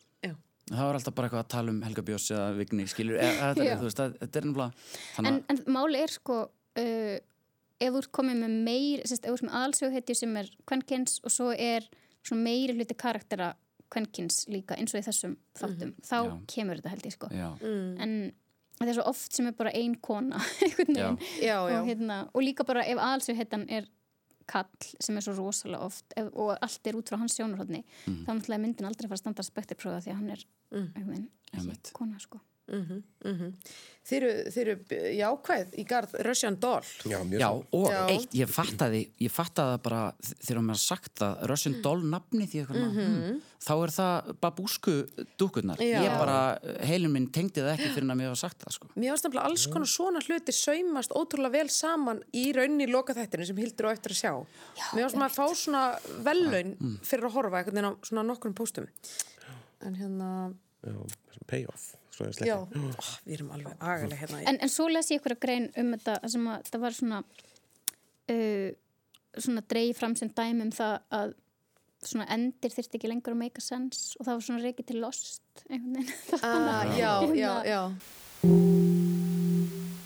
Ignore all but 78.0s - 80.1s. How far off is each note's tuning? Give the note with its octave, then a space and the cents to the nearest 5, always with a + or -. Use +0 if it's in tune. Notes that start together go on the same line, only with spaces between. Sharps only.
F3 +0 G4 +0